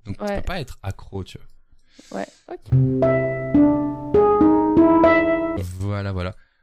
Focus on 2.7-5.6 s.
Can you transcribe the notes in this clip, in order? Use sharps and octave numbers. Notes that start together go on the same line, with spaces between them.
C3
E5
D4
G#4
D#4
E4
E5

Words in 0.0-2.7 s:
Donc tu peux pas être accro, tu vois. Ouais, ok.